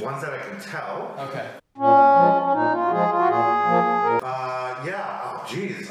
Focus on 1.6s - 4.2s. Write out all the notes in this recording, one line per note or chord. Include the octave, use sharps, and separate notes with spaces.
A#2 C#4
F3 G#3
C#4
A#2 D#4
F4
F#4
F3 G#3 G#4
F4
F#4
A#2 G#4
F3 A#3
A#2 A#4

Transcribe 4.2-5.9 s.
Uh, yeah. Oh, geez.